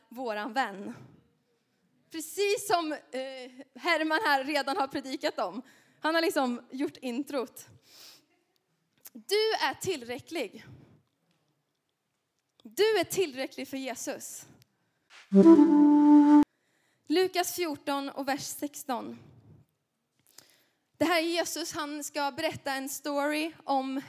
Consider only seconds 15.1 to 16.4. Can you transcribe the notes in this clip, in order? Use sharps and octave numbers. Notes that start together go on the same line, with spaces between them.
G3
E4
D4
D4